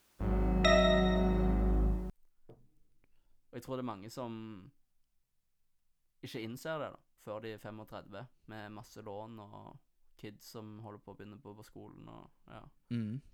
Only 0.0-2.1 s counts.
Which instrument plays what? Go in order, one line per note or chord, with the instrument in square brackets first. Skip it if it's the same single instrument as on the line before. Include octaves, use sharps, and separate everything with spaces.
[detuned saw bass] G#1 [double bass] F#3
[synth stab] D#5 E5 A#6